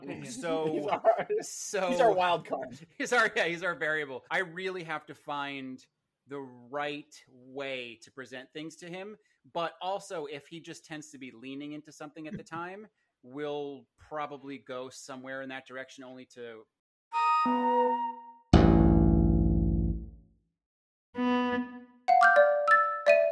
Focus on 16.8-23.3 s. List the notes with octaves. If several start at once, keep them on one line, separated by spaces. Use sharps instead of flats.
A#5 D#6
B3
A1 D2 G2
B3
F5 F#5
D6 F6 G6
D5
E6 A6
D5 E5 D#7